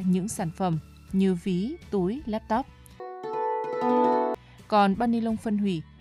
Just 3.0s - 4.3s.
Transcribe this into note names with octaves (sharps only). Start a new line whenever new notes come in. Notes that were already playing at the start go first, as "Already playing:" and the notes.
Already playing: F#4 B4
A4
B4
B4
A4
B3
D4
E4
F#4
A4